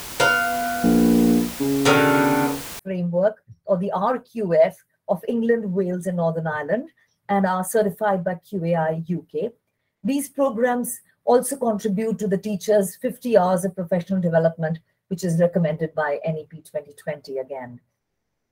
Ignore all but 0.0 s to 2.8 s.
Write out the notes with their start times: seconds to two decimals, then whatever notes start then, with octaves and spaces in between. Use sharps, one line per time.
0.20 B3 F5
0.83 A#1
1.61 C#3
1.85 B2 D3 D#3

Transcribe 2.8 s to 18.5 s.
Framework or the RQF of England, Wales, and Northern Ireland and are certified by QAI UK. These programs also contribute to the teacher's 50 hours of professional development, which is recommended by NEP 2020 again.